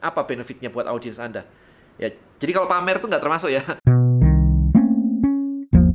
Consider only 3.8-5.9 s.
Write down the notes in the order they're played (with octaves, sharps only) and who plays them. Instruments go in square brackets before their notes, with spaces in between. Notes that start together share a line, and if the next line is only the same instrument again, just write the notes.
[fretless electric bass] B2
C2 D#3
A3 A#3 C4 C#4
C#4
G1 D#2 F3 A#3